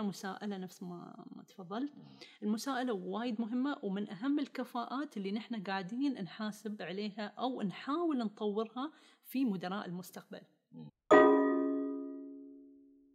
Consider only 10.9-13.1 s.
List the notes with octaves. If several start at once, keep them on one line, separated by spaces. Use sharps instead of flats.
C#4 F4 F#4 G#4 D#5 D#6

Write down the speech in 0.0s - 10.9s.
مساءلة نفس ما ما تفضلت. المساءلة وايد مهمة ومن أهم الكفاءات اللي نحن قاعدين نحاسب عليها أو نحاول نطورها في مدراء المستقبل.